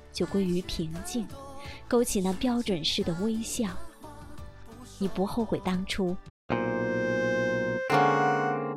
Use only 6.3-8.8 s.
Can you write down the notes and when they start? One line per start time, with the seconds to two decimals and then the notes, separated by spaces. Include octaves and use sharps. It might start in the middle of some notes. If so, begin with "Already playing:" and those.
6.50 B1 A#2 C5
7.90 D3 G#3 A#3 C4 C#4 F#5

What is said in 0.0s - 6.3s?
就归于平静，勾起那标准式的微笑。你不后悔当初